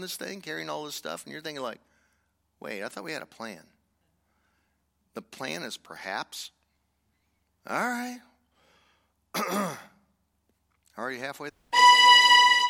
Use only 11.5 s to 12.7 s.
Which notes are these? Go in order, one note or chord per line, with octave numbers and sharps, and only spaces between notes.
B5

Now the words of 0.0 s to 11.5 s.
this thing, carrying all this stuff, and you're thinking, like, wait, I thought we had a plan. The plan is perhaps. All right. Already halfway